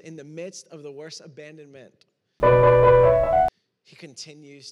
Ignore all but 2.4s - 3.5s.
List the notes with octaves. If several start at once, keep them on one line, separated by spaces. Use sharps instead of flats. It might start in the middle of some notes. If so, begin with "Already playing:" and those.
B2 B4 D5
B4 D5
B4 D5
C#5 E5
E5
F#5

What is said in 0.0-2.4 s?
in the midst of the worst abandonment,